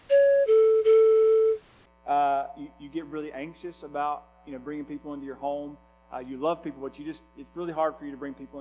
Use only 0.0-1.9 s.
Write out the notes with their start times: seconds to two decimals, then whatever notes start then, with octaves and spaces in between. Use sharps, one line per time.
0.10 C#5
0.47 A4
0.84 A4